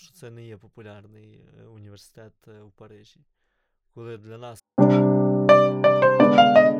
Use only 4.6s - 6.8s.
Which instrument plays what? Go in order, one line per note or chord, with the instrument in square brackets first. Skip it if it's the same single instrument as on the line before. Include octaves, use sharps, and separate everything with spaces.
[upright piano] C3 G3 D4
[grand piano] D5
D5
C5
[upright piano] D3 G#3 B3 D4 [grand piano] D5
[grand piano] F5
D#5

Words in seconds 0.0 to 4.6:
що це не є популярний е, університет е, у Парижі. Коли для нас